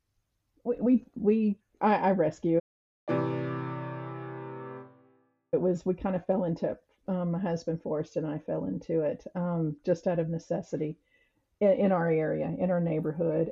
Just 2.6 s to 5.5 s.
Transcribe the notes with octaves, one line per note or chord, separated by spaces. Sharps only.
A2 C3 E3 D5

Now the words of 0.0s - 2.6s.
we, we, we I, I, rescue.